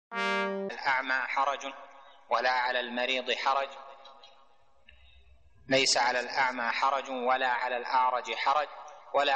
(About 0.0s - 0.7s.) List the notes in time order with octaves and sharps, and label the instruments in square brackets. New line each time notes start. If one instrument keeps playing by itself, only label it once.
[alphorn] G3 [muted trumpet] A#3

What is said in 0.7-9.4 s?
الأعمى حرج ولا على المريض حرج. ليس على الأعمى حرج ولا على الأعرج حرج ولا